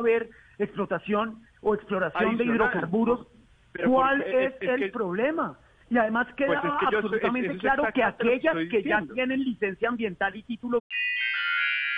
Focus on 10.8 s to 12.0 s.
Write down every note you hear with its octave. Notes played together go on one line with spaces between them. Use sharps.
A#6 B6 D#7 F7
G6 A#6 C7 C#7 E7 G7
F6 F#6 A6 F#7
G#6 D7 F7
A#6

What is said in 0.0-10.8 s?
haber explotación o exploración de hidrocarburos. ¿Cuál es, el problema? Y además queda pues absolutamente claro que aquellas que ya tienen licencia ambiental y título